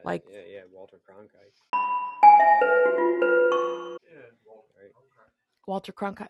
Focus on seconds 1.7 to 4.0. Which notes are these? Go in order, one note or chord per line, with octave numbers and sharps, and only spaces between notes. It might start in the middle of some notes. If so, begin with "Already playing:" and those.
B5
G#5
E5
B4
F#4
F4
B4
C#6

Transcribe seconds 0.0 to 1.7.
Like- yeah, yeah, Walter Cronkite.